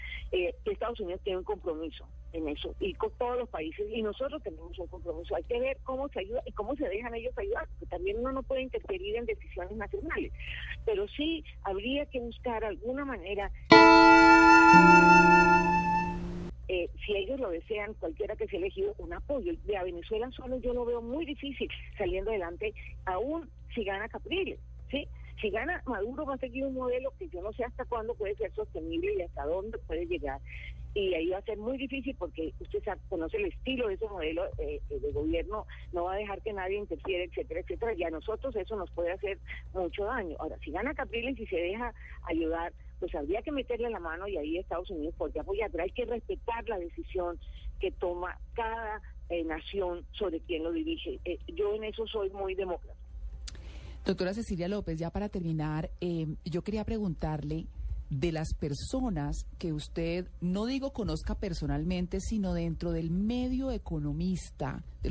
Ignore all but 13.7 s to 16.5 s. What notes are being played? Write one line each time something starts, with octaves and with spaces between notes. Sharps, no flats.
E4 A4 A5 F6
F3 D4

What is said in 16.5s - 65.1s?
eh, si ellos lo desean, cualquiera que sea elegido, un apoyo. De a Venezuela solo yo lo veo muy difícil saliendo adelante, aún si gana Capriles, ¿sí? Si gana Maduro va a seguir un modelo que yo no sé hasta cuándo puede ser sostenible y hasta dónde puede llegar. Y ahí va a ser muy difícil porque usted sabe- conoce el estilo de ese modelo eh, eh, de gobierno, no va a dejar que nadie interfiera, etcétera, etcétera. Y a nosotros eso nos puede hacer mucho daño. Ahora, si gana Capriles y se deja ayudar, pues habría que meterle la mano y ahí Estados Unidos podría apoyar, pero hay que respetar la decisión que toma cada eh, nación sobre quién lo dirige. Yo en eso soy muy demócrata. Doctora Cecilia López, ya para terminar, eh, yo quería preguntarle de las personas que usted, no digo conozca personalmente, sino dentro del medio economista, de